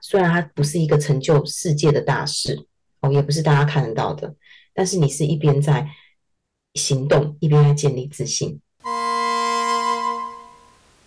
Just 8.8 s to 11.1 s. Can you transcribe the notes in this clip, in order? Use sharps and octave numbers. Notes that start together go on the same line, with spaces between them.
A#3 B5 C6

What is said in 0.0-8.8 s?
虽然它不是一个成就世界的大事。哦，也不是大家看得到的，但是你是一边在行动，一边在建立自信。